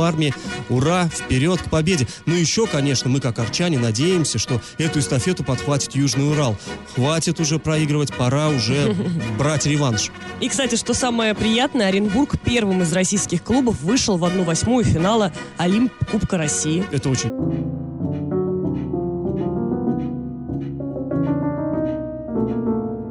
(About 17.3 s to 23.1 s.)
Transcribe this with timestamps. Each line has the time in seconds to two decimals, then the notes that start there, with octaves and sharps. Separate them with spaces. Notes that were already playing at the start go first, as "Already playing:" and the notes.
Already playing: C4
17.38 E2 C#3 E3
18.00 F#2 D3
18.31 F#3
18.48 F#3
18.63 D2 C3 E3
18.93 F3
19.25 D#2 C#3 E3 G3
19.33 F#3
19.41 F3
19.56 A#3
19.71 B3
19.87 D2 C#3 E3 B3
20.49 C#2 C#3 E3
20.80 C#4
20.91 C#4
20.96 C4
21.11 E2 C#3 E3 C#4
21.27 D4
21.43 D4
21.58 D#4
21.73 C2 B2 D#4
22.28 A#3
22.35 C#2 B2 A3
22.51 A#3
22.66 A3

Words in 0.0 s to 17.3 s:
армии. Ура! Вперед к победе! Ну еще, конечно, мы как арчане надеемся, что эту эстафету подхватит Южный Урал. Хватит уже проигрывать, пора уже брать реванш. И, кстати, что самое приятное, Оренбург первым из российских клубов вышел в одну восьмую финала Олимп Кубка России. Это очень